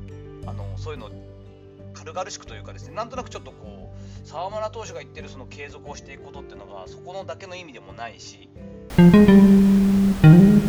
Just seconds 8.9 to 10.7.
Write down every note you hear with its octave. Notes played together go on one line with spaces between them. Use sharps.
F3
G#3
G3
D#3
F3
G3
G#3